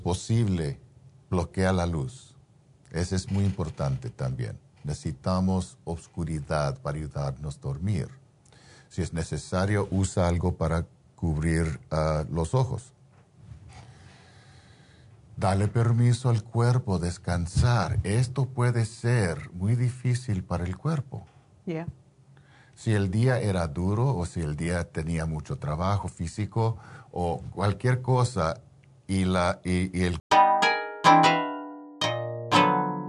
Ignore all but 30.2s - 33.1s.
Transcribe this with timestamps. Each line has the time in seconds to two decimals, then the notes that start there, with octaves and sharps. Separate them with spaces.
30.31 G3 B3 D#4
30.62 G#4 A#4 G#5
31.04 E3 G#3 C4 D4 E4
31.23 F#4 B4 E5 F5
32.01 A#2 D#5
32.52 D3 F3 F#3 B3 A4 B4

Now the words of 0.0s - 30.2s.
posible, bloquea la luz. Eso es muy importante también. Necesitamos oscuridad para ayudarnos a dormir. Si es necesario, usa algo para cubrir uh, los ojos. Dale permiso al cuerpo descansar. Esto puede ser muy difícil para el cuerpo. Yeah. Si el día era duro o si el día tenía mucho trabajo físico o cualquier cosa y, la, y, y el